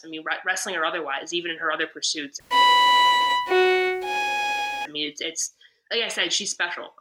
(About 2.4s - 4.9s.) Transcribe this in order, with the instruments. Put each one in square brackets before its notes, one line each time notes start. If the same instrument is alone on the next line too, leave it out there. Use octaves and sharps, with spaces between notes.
[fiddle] B5
F#4
G#5